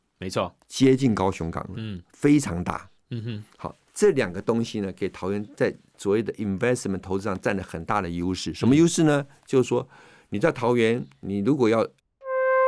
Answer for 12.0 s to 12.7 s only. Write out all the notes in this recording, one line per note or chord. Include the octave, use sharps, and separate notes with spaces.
C5